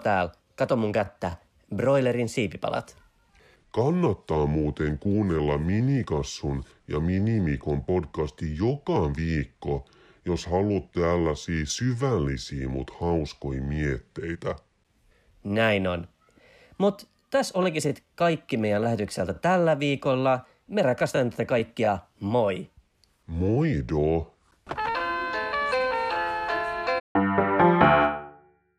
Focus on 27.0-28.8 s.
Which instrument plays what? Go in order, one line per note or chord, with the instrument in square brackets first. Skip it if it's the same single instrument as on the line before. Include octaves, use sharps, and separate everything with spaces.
[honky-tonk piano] G2
G3
F3
D2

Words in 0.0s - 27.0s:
täällä. Kato mun kättä. Broilerin siipipalat. Kannattaa muuten kuunnella Minikassun ja Minimikon podcasti joka viikko, jos haluat tällaisia syvällisiä mut hauskoja mietteitä. Näin on. Mut tässä olikin sit kaikki meidän lähetykseltä tällä viikolla. Me rakastamme tätä kaikkia. Moi! Moido!